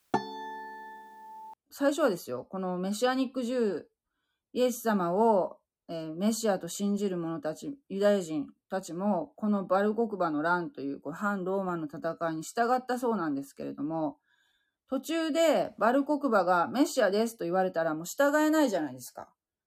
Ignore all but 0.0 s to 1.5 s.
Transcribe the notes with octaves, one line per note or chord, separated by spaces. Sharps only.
A5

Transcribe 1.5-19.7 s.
最初はですよ、このメシアニック銃イエス様を、えー、メシアと信じる者たち、ユダヤ人たちも、このバルコクバの乱というこう反ローマンの戦いに従ったそうなんですけれども、途中でバルコクバがメシアですと言われたらもう従えないじゃないですか。